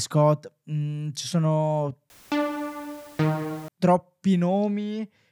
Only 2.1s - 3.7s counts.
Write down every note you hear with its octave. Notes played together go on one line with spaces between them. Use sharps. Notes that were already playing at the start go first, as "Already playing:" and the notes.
D4
D#3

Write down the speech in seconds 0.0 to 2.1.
Scott, mm, ci sono